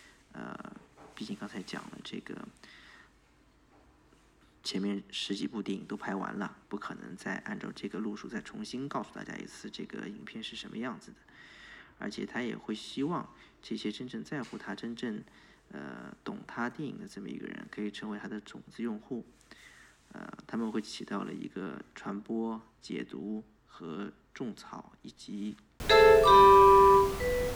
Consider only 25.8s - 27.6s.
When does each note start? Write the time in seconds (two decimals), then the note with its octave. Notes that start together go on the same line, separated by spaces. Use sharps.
25.90 G#4 A4 C5 E5 A5 E6
26.24 G4 B5 D6
27.20 B4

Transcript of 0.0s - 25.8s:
呃，毕竟刚才讲了这个，前面十几部电影都拍完了，不可能再按照这个路数再重新告诉大家一次这个影片是什么样子的。而且他也会希望这些真正在乎他、真正呃懂他电影的这么一个人，可以成为他的种子用户。呃，他们会起到了一个传播、解读和种草，以及